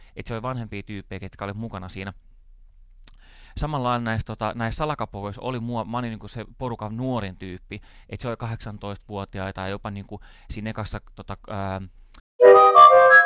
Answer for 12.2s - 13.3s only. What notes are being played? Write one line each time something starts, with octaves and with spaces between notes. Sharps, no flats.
G4 B4 D5 D#5
G5 D#6
D#5 F5 C#6 D6
C5 F5
E6 G#6